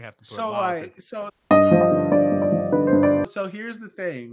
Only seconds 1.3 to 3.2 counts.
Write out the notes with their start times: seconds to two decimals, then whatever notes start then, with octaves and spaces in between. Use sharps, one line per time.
1.51 G2 D#5
1.71 F3
1.81 D#5
1.91 D3
2.12 G2 D5
2.32 G2
2.42 D5
2.52 F3
2.72 D3 B4
2.87 C5
2.93 G2
3.03 D5